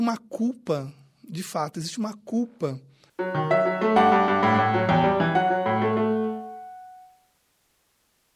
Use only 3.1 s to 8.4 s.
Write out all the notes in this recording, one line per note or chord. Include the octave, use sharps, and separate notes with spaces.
F#3
D#3
F#3 E5
F#3
A3
G2 F#5
G2
G2
A2
A2
F#3
E2 G5
G3
E3
F#3 F#5
F#3
A2
A3
A3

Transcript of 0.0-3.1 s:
uma culpa, de fato, existe uma culpa